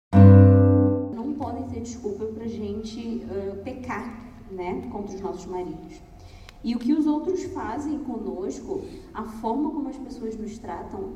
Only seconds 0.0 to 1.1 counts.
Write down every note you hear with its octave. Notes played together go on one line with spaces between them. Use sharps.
G2 C4 D4